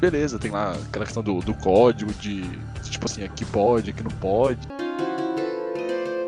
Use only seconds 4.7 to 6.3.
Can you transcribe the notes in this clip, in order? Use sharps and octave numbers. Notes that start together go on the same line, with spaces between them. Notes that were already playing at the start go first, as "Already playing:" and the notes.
Already playing: C#4
D#4 F4
F3 E4 F#4
E4 F#4
F3 A4 B4
A3 D#5
C5 D5
C5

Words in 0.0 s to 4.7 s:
Beleza, tem lá aquela questão do, do código, de, tipo assim, aqui pode, aqui não pode.